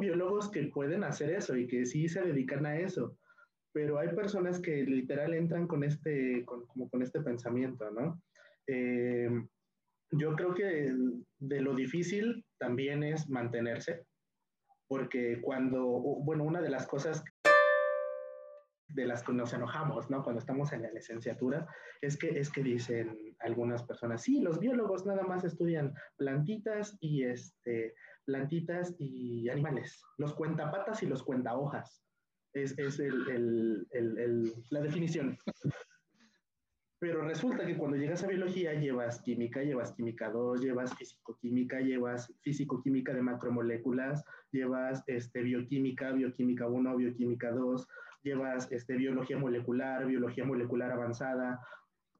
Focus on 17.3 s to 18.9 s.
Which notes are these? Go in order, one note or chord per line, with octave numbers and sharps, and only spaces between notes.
C5 D5